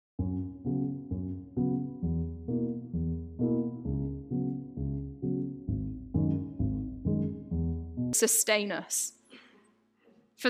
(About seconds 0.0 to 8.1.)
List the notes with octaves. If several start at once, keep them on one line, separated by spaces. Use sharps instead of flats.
F#2
C#3 F#3 B3
F#2
C#3 F#3 B3
E2
B2 A#3 E4
E2
B2 A#3 E4
C#2
C#3 F#3 B3
C#2
C#3 F#3 B3
G#1
F#2 D#3 G#3
G#1
F#2 D#3 G#3
E2
B2